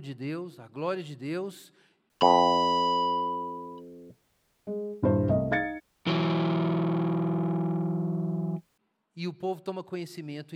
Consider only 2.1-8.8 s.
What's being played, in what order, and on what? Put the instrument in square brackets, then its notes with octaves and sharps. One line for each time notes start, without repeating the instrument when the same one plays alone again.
[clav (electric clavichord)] F2 [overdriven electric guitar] B5
[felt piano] G#3
D#1 G2 E4 C5
C2 A3 D#5
D#4 F5 G#6 A6 C#7
[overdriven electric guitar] E3 F#3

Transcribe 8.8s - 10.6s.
e o povo toma conhecimento